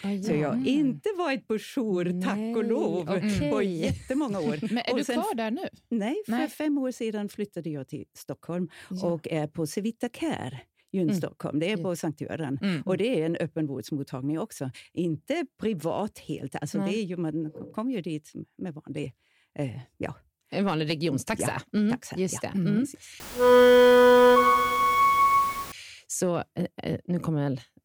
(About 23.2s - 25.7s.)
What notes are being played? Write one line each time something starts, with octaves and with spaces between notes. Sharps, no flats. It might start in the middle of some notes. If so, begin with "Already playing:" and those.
B3
C#6